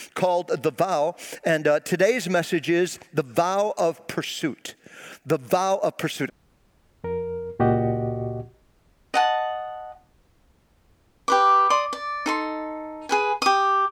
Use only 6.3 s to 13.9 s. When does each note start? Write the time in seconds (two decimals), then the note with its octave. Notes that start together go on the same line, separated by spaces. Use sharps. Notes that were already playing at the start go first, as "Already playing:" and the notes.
7.04 F2 A#4
7.59 C#2 A#2 F#4 G4 D#5 F#5
9.14 D#5 F#5 A5
11.28 G4 B4 D6
11.70 D5 C6 D#6
11.93 D5
12.26 D#4 A4 C6
13.09 G#4 B4 G#5
13.42 G4 D#6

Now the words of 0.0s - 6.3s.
called The Vow. And uh, today's message is The Vow of Pursuit the vow of pursuit.